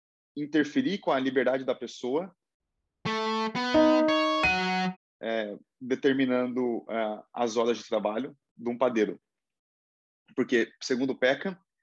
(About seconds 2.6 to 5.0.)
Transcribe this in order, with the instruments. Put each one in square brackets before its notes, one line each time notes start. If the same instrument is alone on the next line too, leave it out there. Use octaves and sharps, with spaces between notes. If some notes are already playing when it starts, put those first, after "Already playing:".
[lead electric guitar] A3
B3
[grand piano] D#4
[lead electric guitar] C#5
[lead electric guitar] F#3 F#5 [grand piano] D#7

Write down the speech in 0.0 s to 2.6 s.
interferir com a liberdade da pessoa,